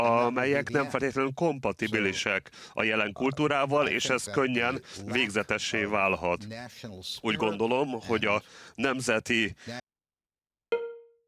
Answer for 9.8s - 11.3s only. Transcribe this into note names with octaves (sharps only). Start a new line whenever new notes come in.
A#4